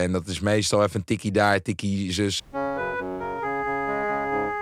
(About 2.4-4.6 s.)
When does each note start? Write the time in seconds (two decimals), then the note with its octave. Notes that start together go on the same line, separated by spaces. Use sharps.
2.54 C#3 C#4
2.76 F#2 B4
2.98 F#2
3.20 C#3 A#4
3.42 C#3 G#4
3.65 C#3
3.87 G#3
4.08 C#3
4.31 G#2